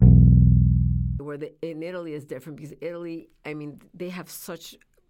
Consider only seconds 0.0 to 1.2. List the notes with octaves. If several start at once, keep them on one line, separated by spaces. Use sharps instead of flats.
B1 E2